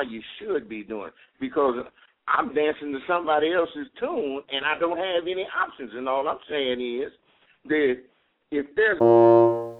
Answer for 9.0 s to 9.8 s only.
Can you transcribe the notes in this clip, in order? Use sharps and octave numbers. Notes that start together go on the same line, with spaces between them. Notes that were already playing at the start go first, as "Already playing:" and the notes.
Already playing: A#2